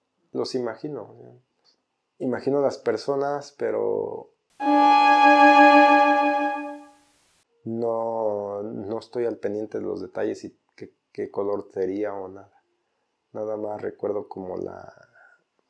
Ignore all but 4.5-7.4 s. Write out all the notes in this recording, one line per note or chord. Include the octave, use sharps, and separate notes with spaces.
D4 G#5